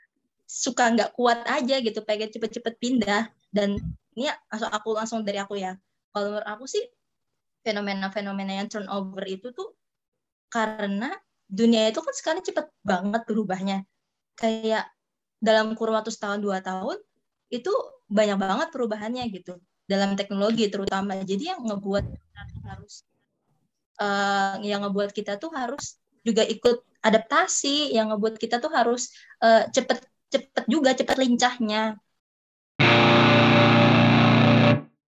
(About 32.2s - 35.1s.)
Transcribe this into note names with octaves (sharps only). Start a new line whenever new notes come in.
A#2 D3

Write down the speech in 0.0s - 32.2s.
suka nggak kuat aja gitu pengen cepet-cepet pindah. Dan ini aku langsung dari aku ya. Kalau menurut aku sih fenomena-fenomena yang turnover itu tuh karena dunia itu kan sekarang cepat banget berubahnya. Kayak dalam kurun waktu setahun dua tahun itu banyak banget perubahannya gitu. Dalam teknologi terutama. Jadi yang ngebuat harus uh, yang ngebuat kita tuh harus juga ikut adaptasi yang ngebuat kita tuh harus uh, cepet cepet juga cepet lincahnya.